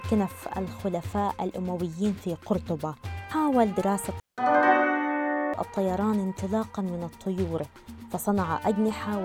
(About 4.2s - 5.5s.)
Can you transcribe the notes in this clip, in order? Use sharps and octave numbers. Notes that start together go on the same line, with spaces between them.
B3
D4
C5
F#4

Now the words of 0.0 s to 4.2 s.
كنف الخلفاء الأمويين في قرطبة حاول دراسة